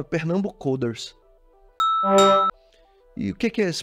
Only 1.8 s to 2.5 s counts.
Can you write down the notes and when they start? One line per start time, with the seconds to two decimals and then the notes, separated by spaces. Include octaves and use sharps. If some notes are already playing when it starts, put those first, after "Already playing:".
Already playing: E6
2.03 G3
2.18 E6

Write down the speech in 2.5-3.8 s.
E o que, que é esse